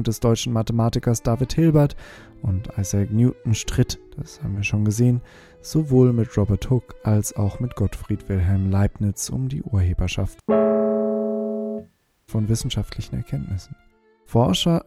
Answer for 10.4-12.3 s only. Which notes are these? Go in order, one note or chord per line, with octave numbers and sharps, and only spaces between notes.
A3 G#4 C#5 E5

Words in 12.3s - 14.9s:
von wissenschaftlichen Erkenntnissen. Forscher